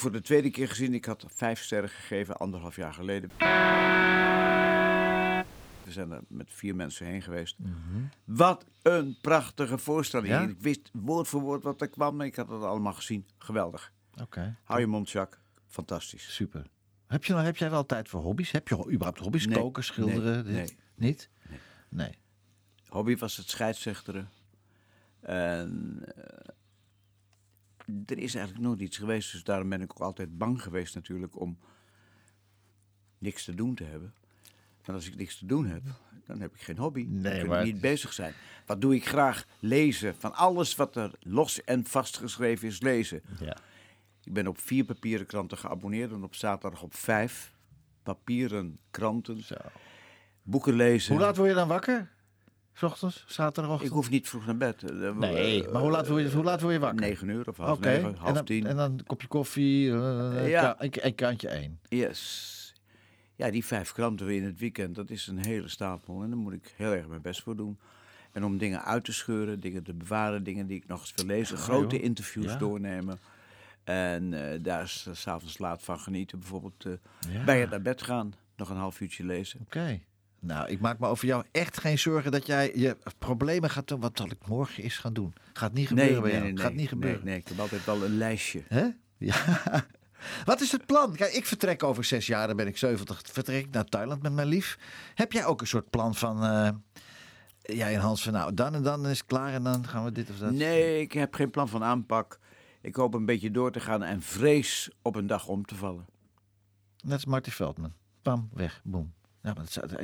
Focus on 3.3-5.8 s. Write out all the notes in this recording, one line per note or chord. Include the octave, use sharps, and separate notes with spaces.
F#3 E4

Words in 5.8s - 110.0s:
We zijn er met vier mensen heen geweest. Wat een prachtige voorstelling. Mhm. Ja? Ik wist woord voor woord wat er kwam. Ik had het allemaal gezien. Geweldig. Oké, Hou je mond, Jacques. Fantastisch. super. Heb, je, heb jij wel tijd voor hobby's? Heb je überhaupt hobby's? Nee, Koken, schilderen? nee? Niet? Nee. hobby was het scheidsrechteren. En eh, er is eigenlijk nooit iets geweest, dus daarom ben ik ook altijd bang geweest natuurlijk om niks te doen te hebben. Want als ik niks te doen heb, dan heb ik geen hobby. Nee, dan kan maar ik niet bezig zijn. Wat doe ik graag? Lezen. Van alles wat er los en vastgeschreven is, lezen. Ja. Ik ben op vier papieren kranten geabonneerd en op zaterdag op vijf papieren kranten. Zo. Boeken lezen. Hoe laat word je dan wakker? 's ochtends? Zaterdagochtend? Ik hoef niet vroeg naar bed. Eh, Nee, eh, maar hoe laat word je, hoe laat word je wakker? Negen uur of half Oké, negen, en, half dan, tien. en dan een kopje koffie, eh, Ja. ka- en, en kantje één. Yes. Ja, die vijf kranten weer in het weekend, dat is een hele stapel. En daar moet ik heel erg mijn best voor doen. En om dingen uit te scheuren, dingen te bewaren, dingen die ik nog eens wil lezen. grote joh. interviews Ja. doornemen. En eh, daar is s s'avonds laat van genieten. Bijvoorbeeld eh, Ja. bij het naar bed gaan, nog een half uurtje lezen. Oké. Nou, ik maak me over jou echt geen zorgen dat jij je problemen gaat doen. Wat zal ik morgen eens gaan doen? Gaat niet gebeuren bij jou. Gaat niet gebeuren. Nee, nee, ik heb altijd wel een lijstje. Hè? Ja. Wat is het plan? Kijk, ik vertrek over zes jaar, dan ben ik 70. Vertrek ik naar Thailand met mijn lief. Heb jij ook een soort plan van... eh, jij en Hans van nou, dan en dan is het klaar en dan gaan we dit of dat? Nee, ik heb geen plan van aanpak. Ik hoop een beetje door te gaan en vrees op een dag om te vallen. Net als Marty Veldman. Pam, weg, boom. Dat zou-